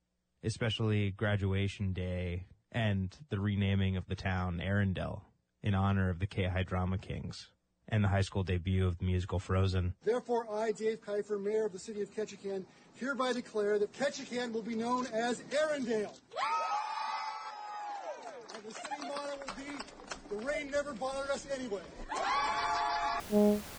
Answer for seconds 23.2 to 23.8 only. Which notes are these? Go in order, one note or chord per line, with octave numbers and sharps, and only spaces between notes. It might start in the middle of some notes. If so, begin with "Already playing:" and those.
G#3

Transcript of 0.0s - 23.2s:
especially graduation day and the renaming of the town Arendelle in honor of the K-High Drama Kings and the high school debut of the musical Frozen. Therefore, I, Dave Kiffer, Mayor of the City of Ketchikan, hereby declare that Ketchikan will be known as Arendelle. and the city motto will be, the rain never bothered us anyway.